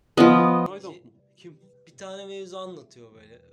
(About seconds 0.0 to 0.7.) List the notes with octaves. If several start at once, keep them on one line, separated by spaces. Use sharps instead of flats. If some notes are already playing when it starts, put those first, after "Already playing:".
F3 B3 D#5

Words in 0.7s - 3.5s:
Hooydonk mu? Kim? Bir tane mevzu anlatıyor böyle.